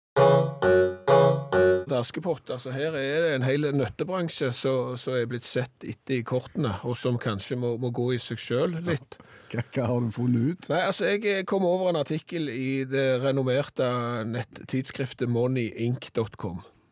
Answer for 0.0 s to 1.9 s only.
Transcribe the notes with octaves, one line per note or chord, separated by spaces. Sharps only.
C#3 E3
F#2
C#3 E3
F#2